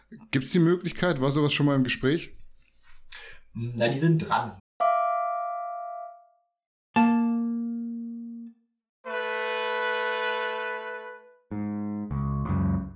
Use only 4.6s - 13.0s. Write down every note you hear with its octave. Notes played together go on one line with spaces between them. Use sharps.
E5 F5 D6
A#3 A5
A3 B4
G#2
C#2
C#2 F#2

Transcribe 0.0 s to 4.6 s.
Gibt es die Möglichkeit? War sowas schon mal im Gespräch? Na, die sind dran.